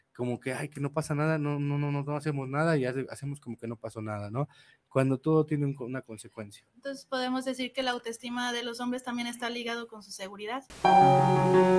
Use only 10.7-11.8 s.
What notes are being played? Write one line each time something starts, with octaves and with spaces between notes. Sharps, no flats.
F#3 G5
C#3
F#3
F#3
F#3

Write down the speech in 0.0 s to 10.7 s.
como que, ay, que no pasa nada, no, no, no, no hacemos nada y hacemos como que no pasó nada, ¿no? Cuando todo tiene una consecuencia. Entonces podemos decir que la autoestima de los hombres también está ligado con su seguridad,